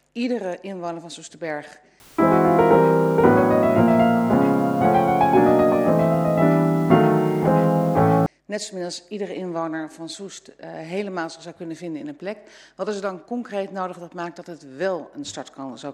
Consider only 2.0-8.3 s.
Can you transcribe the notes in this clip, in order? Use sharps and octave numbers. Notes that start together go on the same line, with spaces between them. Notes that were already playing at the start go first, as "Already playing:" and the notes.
E3 G#3 C4 E4
F#4
F4
A#4
E3 G3 C4 A#4
A#4
A2 F#3 B3 D4 B4
C#5
D#5
E5
A#2 F3 A#3 F5
E5
F5
C#3 F3 G#3 B3
C#3 F3 A3 C#4 F#5
G5
F#5
G#5
B2 F#3 A#3 D4 G#5
D#5
D#5
D5
E3 A3 C4 D#5
E5
F5
D#5
E3 G3 B3 D4 E5
D#3 F#3 A3 F5
E3 G#3 C4
A2 E3 A3 C#4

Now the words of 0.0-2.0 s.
iedere inwoner van Soesterberg